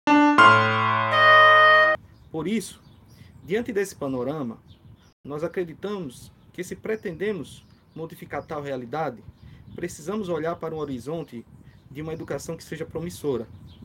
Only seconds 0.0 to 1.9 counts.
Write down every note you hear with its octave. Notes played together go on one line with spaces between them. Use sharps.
D4
A2 C6 F6
D#5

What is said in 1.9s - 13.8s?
Por isso, diante desse panorama, nós acreditamos que se pretendemos modificar tal realidade, precisamos olhar para um horizonte de uma educação que seja promissora.